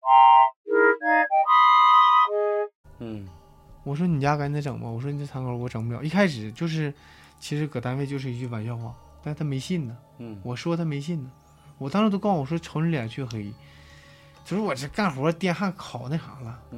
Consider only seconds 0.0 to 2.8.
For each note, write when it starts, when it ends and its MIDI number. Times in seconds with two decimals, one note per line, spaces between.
0.05 0.42 76
0.05 0.42 79
0.05 0.42 82
0.05 0.42 84
0.66 0.89 63
0.66 0.89 64
0.66 0.89 68
0.66 0.89 70
1.01 1.20 63
1.01 1.20 74
1.01 1.20 77
1.01 1.20 92
1.29 1.44 75
1.29 1.44 79
1.46 2.23 83
1.46 2.23 84
1.46 2.23 87
2.27 2.61 68
2.27 2.61 75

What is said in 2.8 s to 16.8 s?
嗯。我说你家赶紧整吧，我说你这堂口我整不了。一开始就是，其实搁单位就是一句玩笑话，但是他没信呢。嗯。我说他没信呢，我当时都告诉我说瞅你脸黢黑，他说我这干活电焊烤那啥了，嗯。